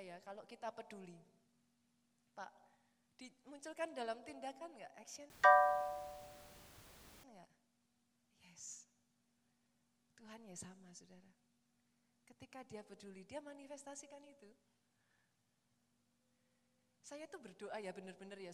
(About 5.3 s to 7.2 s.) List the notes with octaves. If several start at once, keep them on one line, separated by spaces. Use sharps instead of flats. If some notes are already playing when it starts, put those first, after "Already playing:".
D5 F#5 B5 D6 G6 A#6